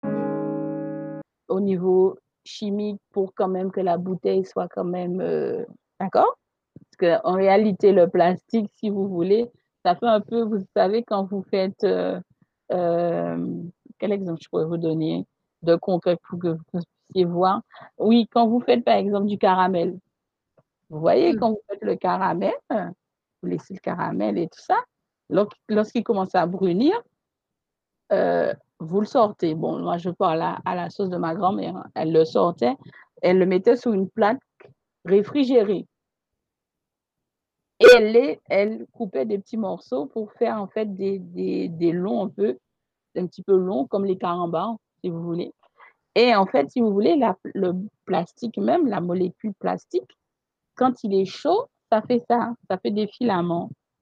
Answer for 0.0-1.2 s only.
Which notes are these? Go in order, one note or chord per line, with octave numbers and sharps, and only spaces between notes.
D#3 G#3 C#4